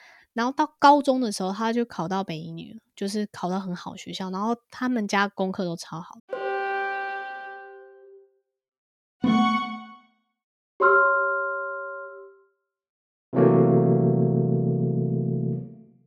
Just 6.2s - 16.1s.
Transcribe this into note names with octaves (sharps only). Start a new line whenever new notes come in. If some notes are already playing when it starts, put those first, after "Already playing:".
G4 C5
A3 B3 F#5 C#6
G4 C#5 C6 E6 F6
C3 E3 F#3 A3 A#3